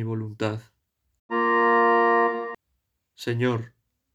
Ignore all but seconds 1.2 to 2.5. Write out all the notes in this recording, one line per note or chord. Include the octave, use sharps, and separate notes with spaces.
A#3 F4 A#5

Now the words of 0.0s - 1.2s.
voluntad.